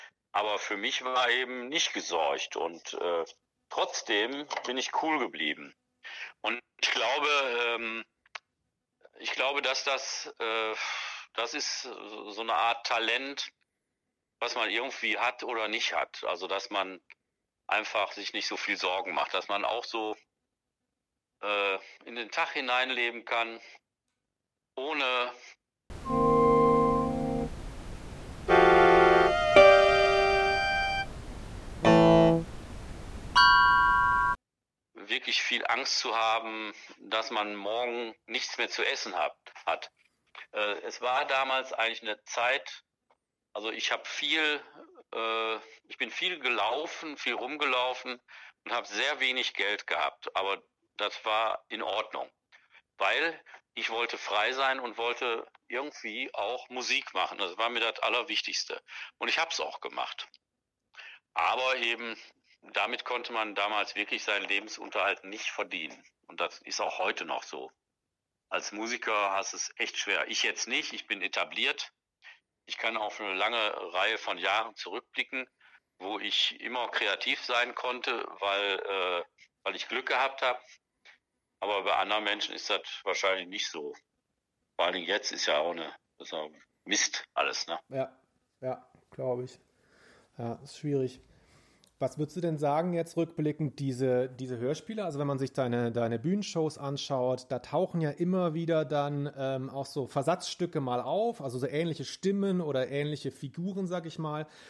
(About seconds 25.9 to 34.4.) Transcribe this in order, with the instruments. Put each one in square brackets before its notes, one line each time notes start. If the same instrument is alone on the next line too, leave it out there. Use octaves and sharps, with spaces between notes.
[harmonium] D#3 A#3 C4 [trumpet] C6
[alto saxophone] F3 [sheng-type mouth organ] F#4 G4 A4 [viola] D#5 F5
[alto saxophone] G4 [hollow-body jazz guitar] D5 [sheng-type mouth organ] G5 G6
[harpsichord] A2 [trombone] E3
[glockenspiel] B5 C#6 F6 G6